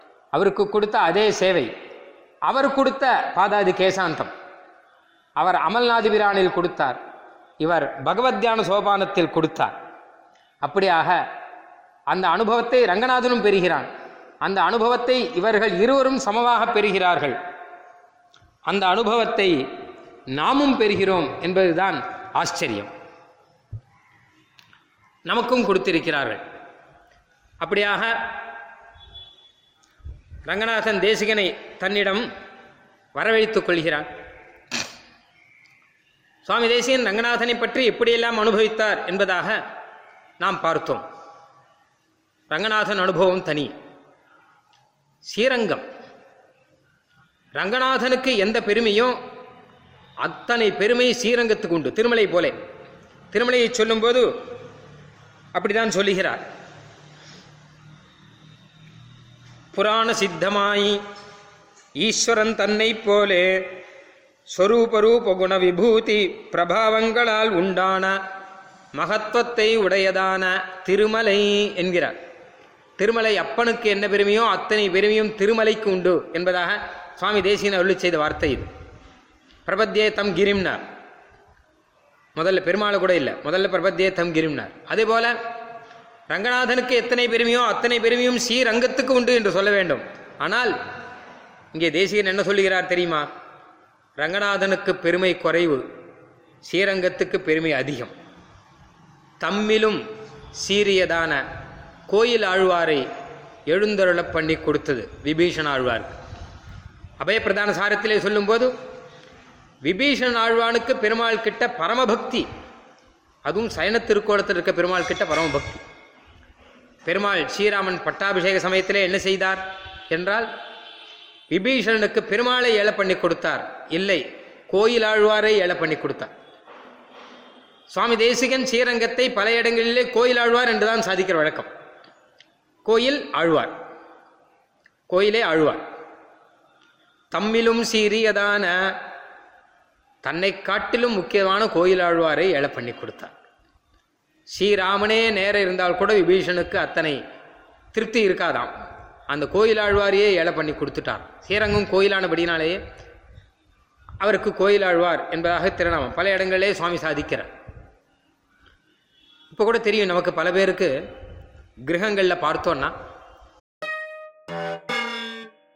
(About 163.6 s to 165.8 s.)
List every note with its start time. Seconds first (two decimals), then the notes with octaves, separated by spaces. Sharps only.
163.82 D#5
164.48 E2
164.89 A3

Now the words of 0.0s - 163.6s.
அவருக்கு கொடுத்த அதே சேவை அவர் கொடுத்த பாதாதி கேசாந்தம். அவர் அமல்நாதிபிரானில் கொடுத்தார் இவர் பகவத்யான சோபானத்தில் கொடுத்தார். அப்படியாக அந்த அனுபவத்தை ரங்கநாதனும் பெறுகிறான். அந்த அனுபவத்தை இவர்கள் இருவரும் சமமாக பெறுகிறார்கள். அந்த அனுபவத்தை நாமும் பெறுகிறோம் என்பதுதான் ஆச்சரியம். நமக்கும் கொடுத்திருக்கிறார்கள். அப்படியாக ரங்கநாதன் தேசிகனை தன்னிடம் வரவழைத்துக் கொள்கிறான். சுவாமி தேசிகன் ரங்கநாதனை பற்றி எப்படியெல்லாம் அனுபவித்தார் என்பதாக நாம் பார்த்தோம். ரங்கநாதன் அனுபவம் தனி. ஸ்ரீரங்கம். ரங்கநாதனுக்கு எந்த பெருமையோ அத்தனை பெருமை ஸ்ரீரங்கத்துக்கு உண்டு. திருமலை போலே. திருமலையை சொல்லும்போது அப்படிதான் சொல்லுகிறார். புராண சித்தமாய் ஈஸ்வரன் தன்னை போலே ஸ்வரூபரூப குண விபூதி பிரபாவங்களால் உண்டான மகத்துவத்தை உடையதான திருமலை என்கிறார். திருமலை அப்பனுக்கு என்ன பெருமையோ அத்தனை பெருமையும் திருமலைக்கு உண்டு என்பதாக சுவாமி தேசியன் அருளி செய்த வார்த்தை இது. பிரபத்தியே தம் கிரிம்னார். முதல்ல பெருமாளை கூட இல்லை. முதல்ல பிரபத்தியே தம் கிரிம்னார். அதே போல ரங்கநாதனுக்கு எத்தனை பெருமையோ அத்தனை பெருமையும் ஸ்ரீரங்கத்துக்கு உண்டு என்று சொல்ல வேண்டும். ஆனால் இங்கே தேசியன் என்ன சொல்லுகிறார் தெரியுமா? ரங்கநாதனுக்கு பெருமை குறைவு ஸ்ரீரங்கத்துக்கு பெருமை அதிகம். தம்மிலும் சீரியதான கோயில் ஆழ்வாரை எழுந்தருளப் பண்ணி கொடுத்தது விபீஷண ஆழ்வாருக்கு. அபயப்பிரதான சாரத்திலே சொல்லும்போது விபீஷன் ஆழ்வானுக்கு பெருமாள் கிட்ட பரமபக்தி. அதுவும் சயன திருக்கோலத்தில் இருக்க பெருமாள் கிட்ட பரமபக்தி. பெருமாள் ஸ்ரீராமன் பட்டாபிஷேக சமயத்திலே என்ன செய்தார் என்றால் விபீஷணனுக்கு பெருமாளை ஏழை பண்ணி கொடுத்தார். இல்லை கோயில் ஆழ்வாரை ஏழை பண்ணி கொடுத்தார். சுவாமி தேசிகன் ஸ்ரீரங்கத்தை பல இடங்களிலே கோயில் ஆழ்வார் என்றுதான் சாதிக்கிற வழக்கம். கோயில் ஆழ்வார். கோயிலே ஆழ்வார். தம்மிலும் சீரியதான தன்னை காட்டிலும் முக்கியமான கோயில் ஆழ்வாரை ஏழை பண்ணி கொடுத்தார். ஸ்ரீராமனே நேரம் இருந்தால் கூட விபீஷனுக்கு அத்தனை திருப்தி இருக்காதாம். அந்த கோயில் ஆழ்வாரையே ஏழை பண்ணி கொடுத்துட்டார். ஸ்ரீரங்கம் கோயிலானபடினாலேயே அவருக்கு கோயில் ஆழ்வார் என்பதாக திருநாமம். பல இடங்களிலே சுவாமி சாதிக்கிறார். இப்போ கூட தெரியும் நமக்கு பல பேருக்கு கிரகங்களில் பார்த்தோன்னா